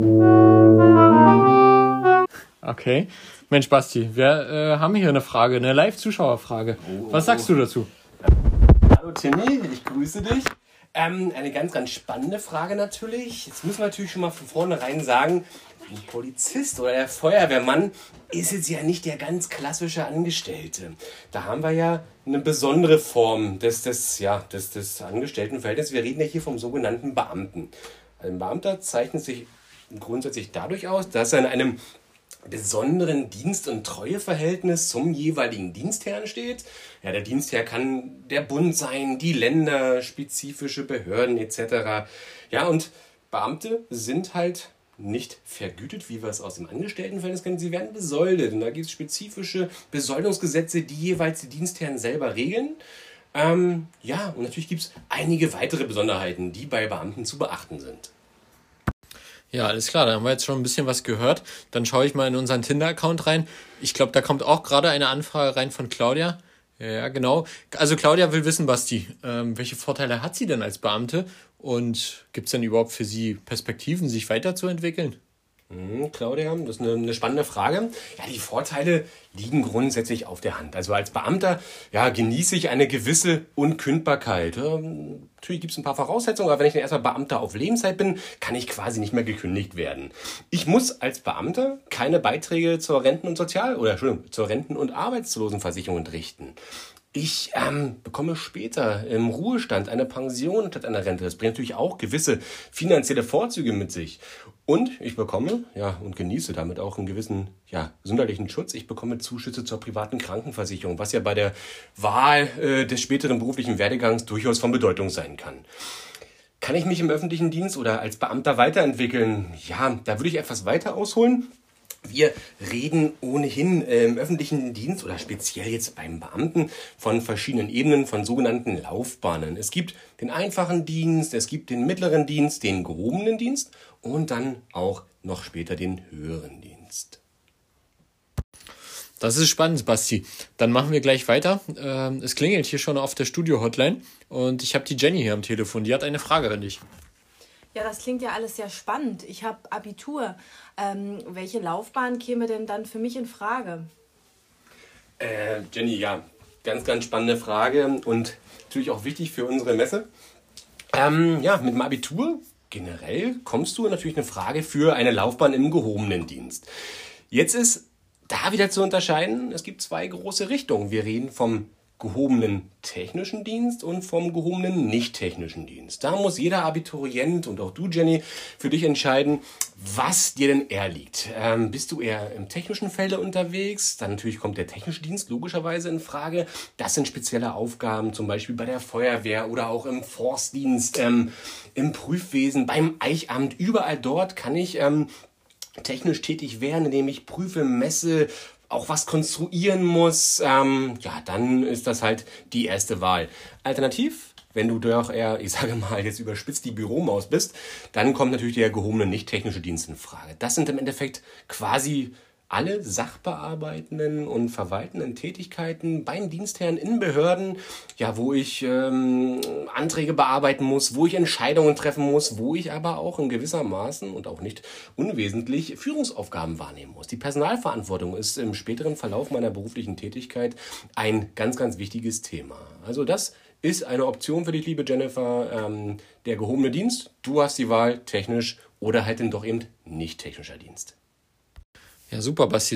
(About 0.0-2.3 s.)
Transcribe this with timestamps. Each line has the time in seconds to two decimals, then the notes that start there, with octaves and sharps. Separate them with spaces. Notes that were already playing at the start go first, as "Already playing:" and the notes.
Already playing: A2
0.16 F#4
0.79 F4
0.94 E4
1.10 A#2 D#4
1.25 G4
1.41 C3 G4
2.04 F#4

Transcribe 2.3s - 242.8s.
Okay. Mensch, Basti, wir äh, haben hier eine Frage, eine Live-Zuschauerfrage. Oh, Was sagst du dazu? Hallo Timmy, ich grüße dich. Ähm, eine ganz, ganz spannende Frage natürlich. Jetzt müssen wir natürlich schon mal von vornherein sagen, ein Polizist oder der Feuerwehrmann ist jetzt ja nicht der ganz klassische Angestellte. Da haben wir ja eine besondere Form des, des, ja, des, des Angestelltenverhältnisses. Wir reden ja hier vom sogenannten Beamten. Ein Beamter zeichnet sich grundsätzlich dadurch aus, dass er in einem besonderen Dienst- und Treueverhältnis zum jeweiligen Dienstherrn steht. Ja, der Dienstherr kann der Bund sein, die Länder, spezifische Behörden etc. Ja, und Beamte sind halt nicht vergütet, wie wir es aus dem Angestelltenverhältnis kennen. Sie werden besoldet. Und da gibt es spezifische Besoldungsgesetze, die jeweils die Dienstherren selber regeln. Ähm, ja, und natürlich gibt es einige weitere Besonderheiten, die bei Beamten zu beachten sind. Ja, alles klar, da haben wir jetzt schon ein bisschen was gehört. Dann schaue ich mal in unseren Tinder-Account rein. Ich glaube, da kommt auch gerade eine Anfrage rein von Claudia. Ja, genau. Also Claudia will wissen, Basti, ähm, welche Vorteile hat sie denn als Beamte und gibt es denn überhaupt für sie Perspektiven, sich weiterzuentwickeln? Mhm, Claudia, das ist eine, eine, spannende Frage. Ja, die Vorteile liegen grundsätzlich auf der Hand. Also als Beamter ja, genieße ich eine gewisse Unkündbarkeit. Natürlich gibt es ein paar Voraussetzungen, aber wenn ich dann erstmal Beamter auf Lebenszeit bin, kann ich quasi nicht mehr gekündigt werden. Ich muss als Beamter keine Beiträge zur Renten- und Sozial- oder Entschuldigung, zur Renten- und Arbeitslosenversicherung entrichten. Ich ähm, bekomme später im Ruhestand eine Pension statt einer Rente. Das bringt natürlich auch gewisse finanzielle Vorzüge mit sich. Und ich bekomme, ja, und genieße damit auch einen gewissen, ja, gesundheitlichen Schutz. Ich bekomme Zuschüsse zur privaten Krankenversicherung, was ja bei der Wahl äh, des späteren beruflichen Werdegangs durchaus von Bedeutung sein kann. Kann ich mich im öffentlichen Dienst oder als Beamter weiterentwickeln? Ja, da würde ich etwas weiter ausholen. Wir reden ohnehin äh, im öffentlichen Dienst oder speziell jetzt beim Beamten von verschiedenen Ebenen, von sogenannten Laufbahnen. Es gibt den einfachen Dienst, es gibt den mittleren Dienst, den gehobenen Dienst und dann auch noch später den höheren Dienst. Das ist spannend, Basti. Dann machen wir gleich weiter. Ähm, es klingelt hier schon auf der Studio-Hotline und ich habe die Jenny hier am Telefon. Die hat eine Frage an dich. Ja, das klingt ja alles sehr spannend. Ich habe Abitur. Ähm, welche Laufbahn käme denn dann für mich in Frage? Äh, Jenny, ja, ganz, ganz spannende Frage und natürlich auch wichtig für unsere Messe. Ähm, ja, mit dem Abitur generell kommst du natürlich eine Frage für eine Laufbahn im gehobenen Dienst. Jetzt ist da wieder zu unterscheiden, es gibt zwei große Richtungen. Wir reden vom gehobenen technischen Dienst und vom gehobenen nicht-technischen Dienst. Da muss jeder Abiturient und auch du, Jenny, für dich entscheiden, was dir denn eher liegt. Ähm, bist du eher im technischen Felde unterwegs? Dann natürlich kommt der technische Dienst logischerweise in Frage. Das sind spezielle Aufgaben, zum Beispiel bei der Feuerwehr oder auch im Forstdienst, ähm, im Prüfwesen, beim Eichamt. Überall dort kann ich ähm, technisch tätig werden, indem ich prüfe, messe, auch was konstruieren muss, ähm, ja, dann ist das halt die erste Wahl. Alternativ, wenn du doch eher, ich sage mal, jetzt überspitzt die Büromaus bist, dann kommt natürlich der gehobene nicht-technische Dienst in Frage. Das sind im Endeffekt quasi alle sachbearbeitenden und verwaltenden Tätigkeiten beim Dienstherren in Behörden, ja, wo ich ähm, Anträge bearbeiten muss, wo ich Entscheidungen treffen muss, wo ich aber auch in gewisser Maßen und auch nicht unwesentlich Führungsaufgaben wahrnehmen muss. Die Personalverantwortung ist im späteren Verlauf meiner beruflichen Tätigkeit ein ganz, ganz wichtiges Thema. Also das ist eine Option für dich, liebe Jennifer, ähm, der gehobene Dienst. Du hast die Wahl, technisch oder halt dann doch eben nicht technischer Dienst. Ja, super, Basti.